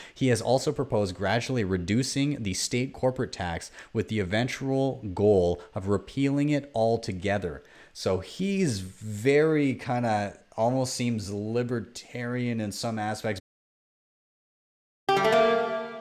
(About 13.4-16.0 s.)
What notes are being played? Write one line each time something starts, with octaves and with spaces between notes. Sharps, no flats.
G4
G3
A3
A#3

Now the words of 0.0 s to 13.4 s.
He has also proposed gradually reducing the state corporate tax with the eventual goal of repealing it altogether. So he's very kind of almost seems libertarian in some aspects.